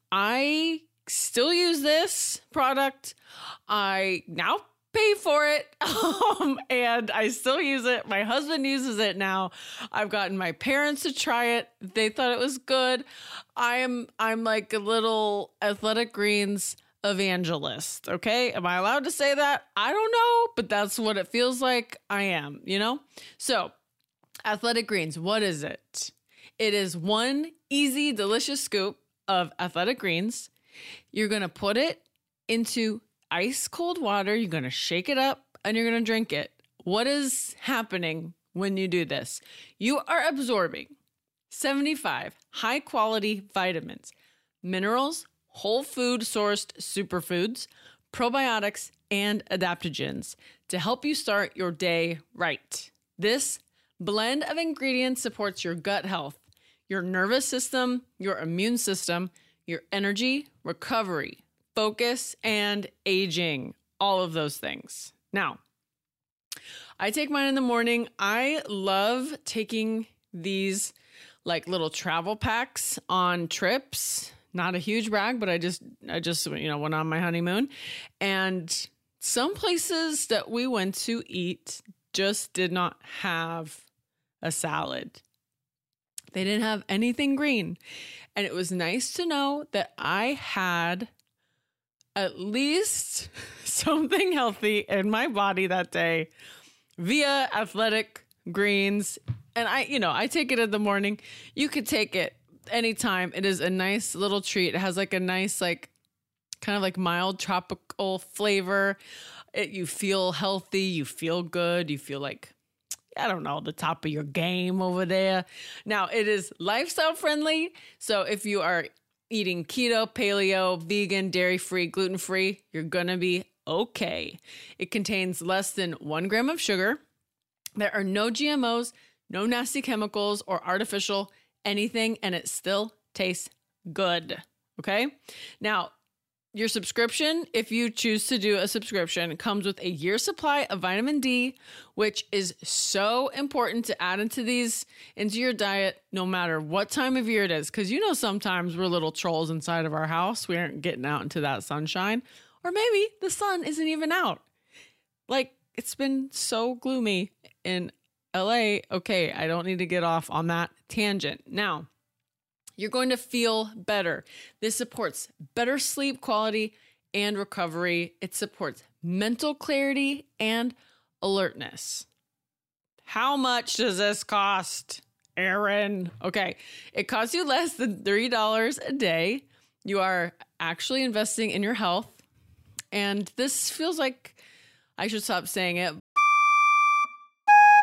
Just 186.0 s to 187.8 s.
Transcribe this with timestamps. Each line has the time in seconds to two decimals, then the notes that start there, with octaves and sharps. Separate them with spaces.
186.17 D6
187.48 G#5